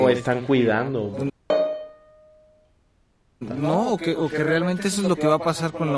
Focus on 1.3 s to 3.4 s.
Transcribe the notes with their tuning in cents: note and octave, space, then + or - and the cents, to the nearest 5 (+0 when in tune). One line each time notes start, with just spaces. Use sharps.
D#5 -15